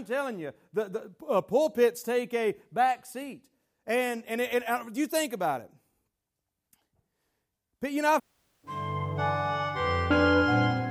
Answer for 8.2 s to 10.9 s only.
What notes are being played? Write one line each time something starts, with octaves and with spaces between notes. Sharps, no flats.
G2 D3 E3 C6
D4 F#5 G#5
F2 G4 B4 C6
D4 B4 G#5 C6 F6
A#2 G3 C4 F#5